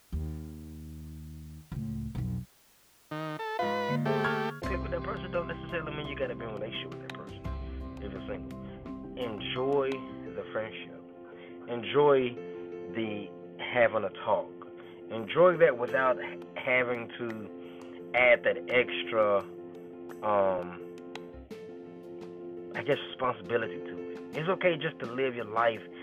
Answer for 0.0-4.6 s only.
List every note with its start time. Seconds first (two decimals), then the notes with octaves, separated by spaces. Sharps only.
0.12 D#2
1.72 C#2 A2
2.15 B1 F2
3.11 D#3
3.39 A4
3.59 G#2 F4 B4
3.89 D3 A#3
4.05 A3 G4 G#4 C5 E5
4.24 C#6 F6 G#6